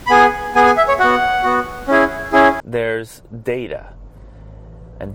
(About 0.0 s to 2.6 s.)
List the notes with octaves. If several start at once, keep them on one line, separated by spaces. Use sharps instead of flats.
B5
B3 G#4 G#5
B3 G#4 G#5
G#5
E5
C#5
B3 F#4 F#5
B3 F#4
C#4 E4 G#4
C#4 E4 G#4